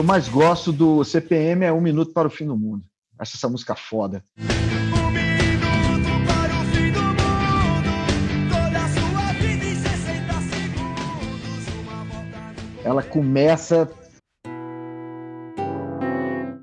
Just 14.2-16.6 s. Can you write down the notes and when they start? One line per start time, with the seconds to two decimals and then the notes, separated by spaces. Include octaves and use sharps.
14.45 B2 E4
15.57 G2 C#3 E3 A#3 G4
16.01 C4 F#4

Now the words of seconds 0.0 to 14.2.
mais gosto do CPM é Um Minuto para o Fim do Mundo. Acho essa música foda. Um minuto para o fim do mundo Toda a sua vida em 60 segundos Uma volta no Ela começa